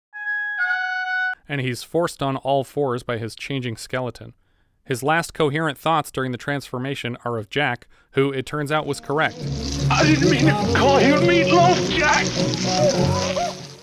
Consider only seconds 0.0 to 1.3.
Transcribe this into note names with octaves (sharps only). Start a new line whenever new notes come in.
G#5
F#5
F#5